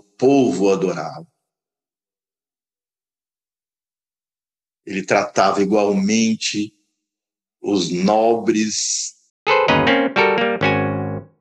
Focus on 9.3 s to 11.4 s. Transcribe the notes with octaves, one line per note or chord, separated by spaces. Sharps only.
G#4 A4 B4 C5
G1 D#2 C#4 B4 D#5 A#5
A#3 C4 C#4
G3 F#4 A4 A#4
G3 A#3
G#1 C#4 F#4 G#5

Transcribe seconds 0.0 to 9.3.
povo adorava. Ele tratava igualmente os nobres